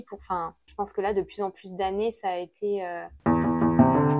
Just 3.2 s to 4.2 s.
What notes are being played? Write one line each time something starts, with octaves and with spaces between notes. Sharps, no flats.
E2
E2
E2
C3
D3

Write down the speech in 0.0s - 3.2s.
Pour, enfin, je pense que là, de plus en plus d'années, ça a été